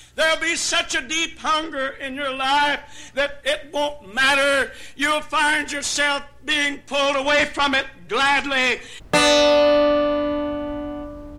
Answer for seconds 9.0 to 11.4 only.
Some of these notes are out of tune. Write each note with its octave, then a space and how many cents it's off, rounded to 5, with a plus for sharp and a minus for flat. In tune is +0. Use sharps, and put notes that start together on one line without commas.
B3 +0 D4 +0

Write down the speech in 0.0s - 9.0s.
There'll be such a deep hunger in your life that it won't matter. You'll find yourself being pulled away from it gladly